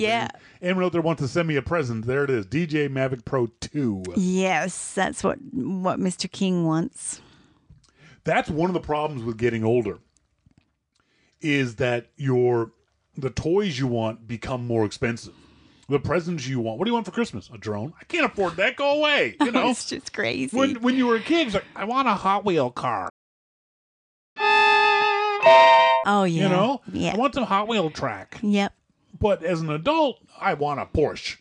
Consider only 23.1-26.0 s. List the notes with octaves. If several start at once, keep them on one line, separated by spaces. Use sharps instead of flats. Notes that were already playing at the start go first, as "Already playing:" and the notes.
G#4 A5
C5 E5 G5 A#5 E7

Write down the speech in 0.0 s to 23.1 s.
Yeah. Anyone out there wants to send me a present, there it is. DJI Mavic Pro 2. Yes, that's what, what Mr. King wants. That's one of the problems with getting older. Is that your the toys you want become more expensive. The presents you want. What do you want for Christmas? A drone? I can't afford that. Go away. You know. It's just crazy. when when you were a kid, it's like I want a Hot Wheel car.